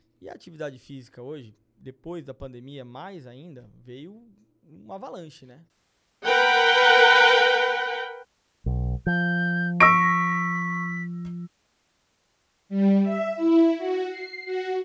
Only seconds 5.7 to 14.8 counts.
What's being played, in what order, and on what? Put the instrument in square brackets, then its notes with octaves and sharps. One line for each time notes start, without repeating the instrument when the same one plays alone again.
[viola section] A#4 B4 F#5 G5
[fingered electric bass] B1
[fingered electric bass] F3 [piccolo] G6
[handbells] C#6 [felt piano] E6 A#6 D7 [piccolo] B6
[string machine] G3
E5
E4
F#4
C7
F#4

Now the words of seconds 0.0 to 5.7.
E a atividade física hoje, depois da pandemia, mais ainda, veio uma avalanche, né?